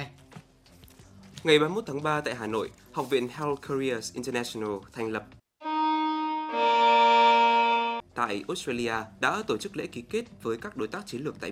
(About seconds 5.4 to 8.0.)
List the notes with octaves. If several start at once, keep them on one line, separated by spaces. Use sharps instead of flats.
D#4
A#3 D5